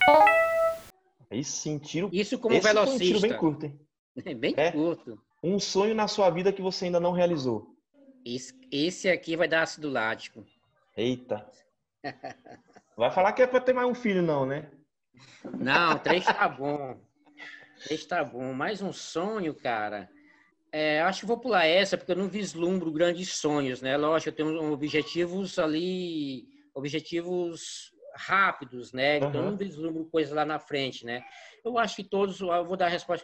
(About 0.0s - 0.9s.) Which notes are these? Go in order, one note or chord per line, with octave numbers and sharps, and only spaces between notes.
F#5
D4
D#4
G#4
E5